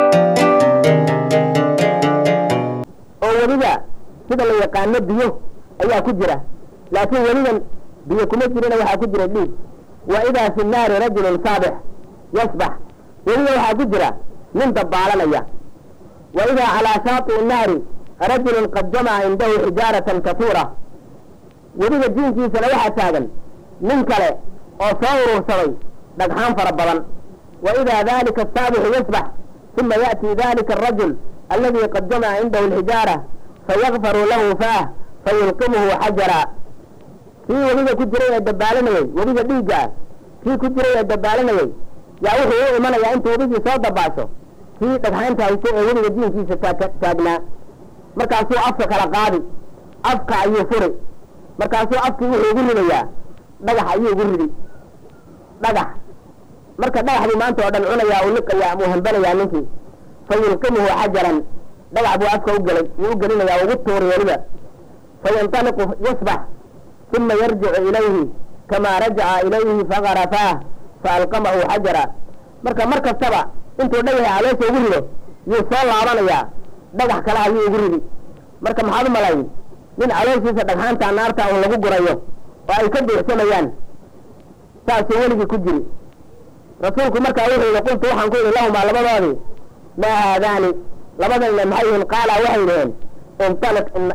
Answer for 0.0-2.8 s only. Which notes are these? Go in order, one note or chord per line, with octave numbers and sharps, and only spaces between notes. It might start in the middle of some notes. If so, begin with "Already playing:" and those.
Already playing: B3 D4 G4
F3
B3 D4 G4
C3
D#3 G#3
C3
D#3 G#3
D3
F3 G#3
D3
F3 G#3
B2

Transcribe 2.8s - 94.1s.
Oo weliba sida la yaqaano biyo ayaa ku jira. Laakiin weligan biyo kuma jirina waxaa ku jira dhiig. Wa idaa fi naari rajulun saabix yasbax. Weliba waxaa ku jira nin dabaalanaya. Wa idaa calaa shaaطi'i naari rajulun qad jamaca cindahu xijaaratan kasiira weliba diinkiisana waxaa taagan nin kale oo soo urursaday dhagxaan fara badan idaa dalika asaabixu yasbax uma ya'ti dalika arajul aladi qad jamaca cindahu alxijaara fayakfaru lahu faah fayulqimuhu xajara kii weliga ku jiray ee dabaalanayey weliga dhiigga ah kii ku jiray ee dabaalanayey yaa wuxuu u imanayaa intuu weligii soo dabaasho kii dhagxaanta hayso ee weliga diinkiisa taagnaa markaasuu afka kala qaadi afka ayuu furi markaasuu afkii wuxuu ugu ridayaa dhagax ayuu ugu ridi dhagax marka dhagaxbuu maanta oo dhan cunayaa uu liqayaa amuu hambanayaa ninkii. Fa yulqimuhu xajaran. Dhagax buu afka ugelay yuu u gelinayaa ugu tuuri weliba fayanطaliqu yasbax. Uma yarjicu ilayhi kamaa rajaca ilayhi fagarafaah faalqamahu xajara. Marka mar kastaba intuu dhagaxa caloosha ugu rido yuu soo laabanayaa. Dhagax kale ayuu ugu ridi. Marka maxaad u malayn? Nin calooshiisa dhagxaanta naarta un lagu gurayo oo ay ka buuxsamayaan saasuu weligii ku jiri rasuulku markaa wuxuu yihi qultu waxaan ku yidhi lahumaa labadoodii maa haadaani labadanina maxay yihiin qaala waxay yidhaheen intaliq